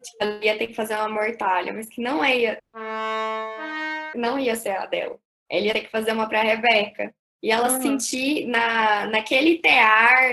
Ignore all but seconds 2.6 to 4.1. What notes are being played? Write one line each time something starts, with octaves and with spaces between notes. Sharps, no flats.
A3
D#4